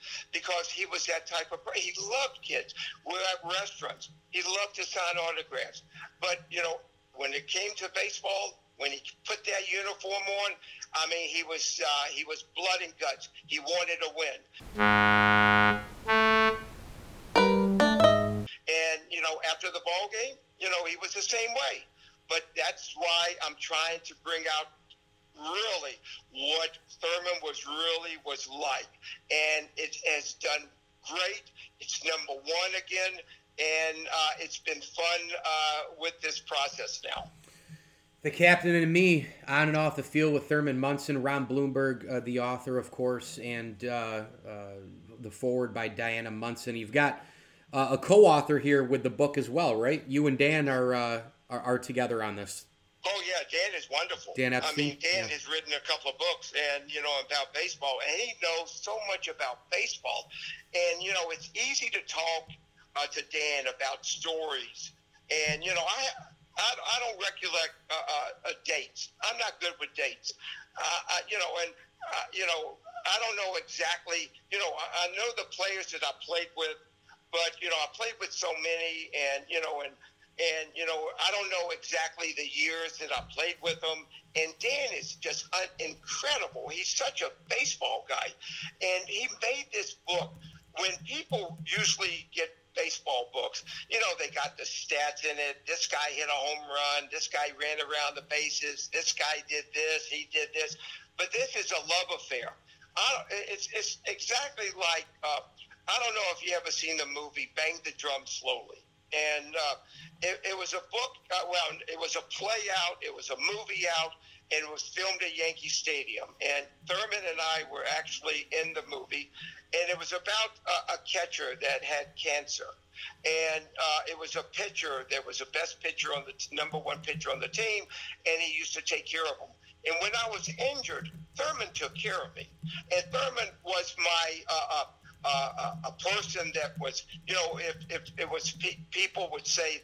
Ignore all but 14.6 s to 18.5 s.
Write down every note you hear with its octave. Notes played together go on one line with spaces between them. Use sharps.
G#2
A3
G3 A#4 B4
A3 D4
G#2 D#5 E5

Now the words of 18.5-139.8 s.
and you know, after the ball game, you know, he was the same way. But that's why I'm trying to bring out really what Thurman was really was like, and it has done great. It's number one again, and uh, it's been fun uh, with this process now. The captain and me on and off the field with Thurman Munson, Ron Blomberg, uh, the author, of course, and uh, uh, the forward by Diana Munson. You've got uh, a co-author here with the book as well, right? You and Dan are are, are, together on this. Oh yeah, Dan is wonderful. Dan Epstein. I mean, Dan yeah. has written a couple of books, and you know about baseball, and he knows so much about baseball. And you know, it's easy to talk uh, to Dan about stories, and you know, I I, I don't recollect uh, uh, dates. I'm not good with dates. Uh, I, you know, and uh, you know, I don't know exactly. You know, I, I know the players that I played with, but you know, I played with so many, and you know, and and you know, I don't know exactly the years that I played with them. And Dan is just incredible. He's such a baseball guy, and he made this book. When people usually get baseball books. You know, they got the stats in it. This guy hit a home run. This guy ran around the bases. This guy did this. He did this. But this is a love affair. It's, it's exactly like uh, I don't know if you ever seen the movie Bang the Drum Slowly. And uh, it, it was a book, uh, well, it was a play out, it was a movie out, and it was filmed at Yankee Stadium. And Thurman and I were actually in the movie and it was about a, a catcher that had cancer. And uh, it was a pitcher that was the best pitcher on the t- number one pitcher on the team, and he used to take care of him. And when I was injured, Thurman took care of me. And Thurman was my uh, uh, uh, a person that was, you know, if, if it was pe- people would say